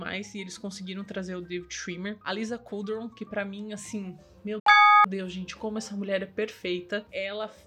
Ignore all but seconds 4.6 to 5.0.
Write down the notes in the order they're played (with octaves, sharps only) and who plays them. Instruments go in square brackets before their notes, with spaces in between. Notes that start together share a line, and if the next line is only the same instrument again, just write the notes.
[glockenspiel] G#5 D#6 G#6 C#7